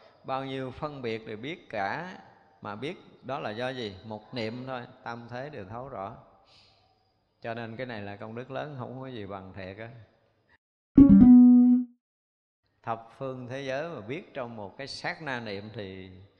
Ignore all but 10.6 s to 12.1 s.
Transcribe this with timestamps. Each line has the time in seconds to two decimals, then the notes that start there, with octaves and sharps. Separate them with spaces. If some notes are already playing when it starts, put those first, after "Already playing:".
10.98 C#4
11.09 G3
11.21 B3